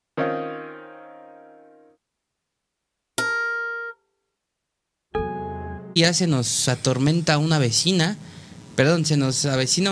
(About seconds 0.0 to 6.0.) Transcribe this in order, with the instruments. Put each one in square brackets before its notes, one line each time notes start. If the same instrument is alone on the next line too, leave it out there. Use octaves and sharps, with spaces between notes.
[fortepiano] D#3 C4 C#4 D#4 F4
[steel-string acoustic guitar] A#4
[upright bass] E2 E4 [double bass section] C3 F#3 G#3 [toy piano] A4 [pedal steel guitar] G#5